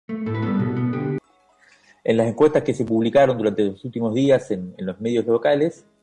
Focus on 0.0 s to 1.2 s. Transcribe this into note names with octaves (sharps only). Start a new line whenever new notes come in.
A3
A2 A4
B4
G3 B3 A4
B2
B3
D3 G4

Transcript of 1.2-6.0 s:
En las encuestas que se publicaron durante los últimos días en, los medios locales,